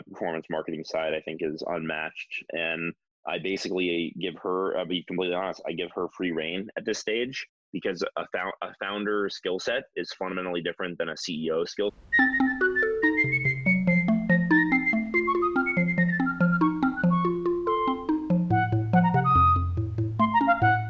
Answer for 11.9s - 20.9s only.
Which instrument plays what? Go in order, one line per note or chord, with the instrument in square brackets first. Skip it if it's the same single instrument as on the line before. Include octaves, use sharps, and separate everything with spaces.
[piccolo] A#6
[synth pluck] C4 [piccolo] A6
[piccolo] A#6
[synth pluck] C4
[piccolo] A6
[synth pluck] F#4 [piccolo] F#6
[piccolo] A6
[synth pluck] A4
[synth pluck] D#4 [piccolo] A#6
[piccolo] C7
[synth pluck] C3
[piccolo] C#7
[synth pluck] C3 [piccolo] C7
[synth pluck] F#3 [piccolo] C#7
[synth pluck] F3 [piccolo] C7
[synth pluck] A3
[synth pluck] F3 [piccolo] A#6
[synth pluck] D#4 [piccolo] A6
[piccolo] A#6
[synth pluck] C4 [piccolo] C7
[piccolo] C7
[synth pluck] A3
[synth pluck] F4 [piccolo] C7
[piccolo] C#6
[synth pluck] F4
[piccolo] D#6
[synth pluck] C4 [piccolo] F6
[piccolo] C#7
[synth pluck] F3 [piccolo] C7
[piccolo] C7
[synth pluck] F3 [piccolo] A#6
[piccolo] A#6
A6
[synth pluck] C4
[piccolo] F6
[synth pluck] F3 [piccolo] F6
[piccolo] F6
[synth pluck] D#4 [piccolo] C#6
[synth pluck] C4 [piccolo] F6
[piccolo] F#6
[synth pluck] F3
[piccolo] C#6
[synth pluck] F4
F4
[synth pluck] A4 [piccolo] C6
[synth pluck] C4
D#4
F3
[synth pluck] A2 [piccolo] F#5
[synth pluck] A2
[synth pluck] F3 [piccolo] F#5
[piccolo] A#5
[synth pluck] C3 [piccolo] F#5
[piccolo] D#6
[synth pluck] F2
F2
A2
A2
[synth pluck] A3 [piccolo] C6
[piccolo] A#5
[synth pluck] C#4
[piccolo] F5
[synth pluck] A2 [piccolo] F#5